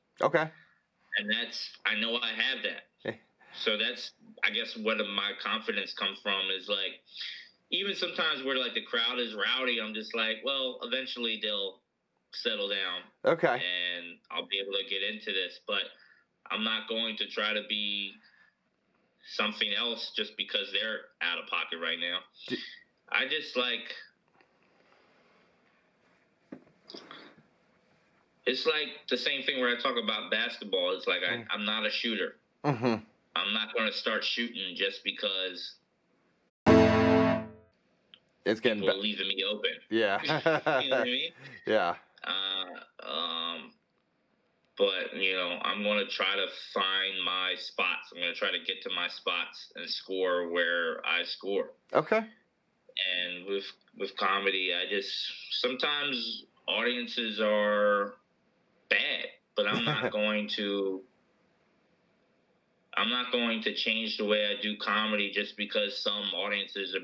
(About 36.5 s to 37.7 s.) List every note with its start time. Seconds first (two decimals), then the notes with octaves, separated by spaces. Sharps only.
36.66 F2 A2 A3 E4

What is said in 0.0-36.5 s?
Okay. and that's I know I have that. So that's I guess where my confidence comes from is like even sometimes where like the crowd is rowdy, I'm just like, well, eventually they'll settle down Okay. and I'll be able to get into this. But I'm not going to try to be something else just because they're out of pocket right now. I just like it's like the same thing where I talk about basketball. It's like Mm. I, I'm not a shooter. Mm-hmm. I'm not going to start shooting just because